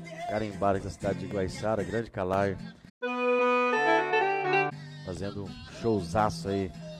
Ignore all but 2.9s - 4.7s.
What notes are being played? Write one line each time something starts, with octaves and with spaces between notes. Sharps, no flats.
B3 B4
B3
D3 A4
E4
F#4
D3 A4
G4
D3 F#4
G4